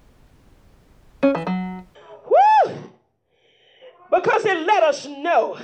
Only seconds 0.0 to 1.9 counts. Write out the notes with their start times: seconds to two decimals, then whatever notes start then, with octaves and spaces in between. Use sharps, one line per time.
1.23 C#4
1.35 E3
1.47 F#3